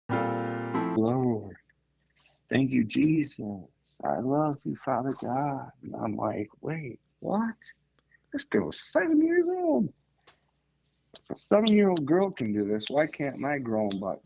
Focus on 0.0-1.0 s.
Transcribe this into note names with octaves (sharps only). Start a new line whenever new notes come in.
A#2 G3 C4 F4 A4
F3 A3 C4 E4